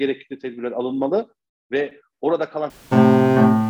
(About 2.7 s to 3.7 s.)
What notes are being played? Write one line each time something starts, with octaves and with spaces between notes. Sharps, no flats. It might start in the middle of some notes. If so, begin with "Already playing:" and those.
A2 C3
A2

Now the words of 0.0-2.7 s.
gerekli tedbirler alınmalı ve orada kalan